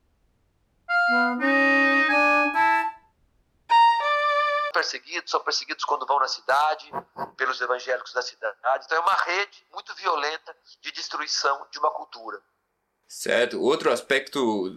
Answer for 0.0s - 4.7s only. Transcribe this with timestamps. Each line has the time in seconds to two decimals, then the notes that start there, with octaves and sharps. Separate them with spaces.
0.89 F5
1.09 B3
1.40 C#4 D#4
2.09 D4 G#5
2.54 E4 A5
3.70 A#5
4.02 D5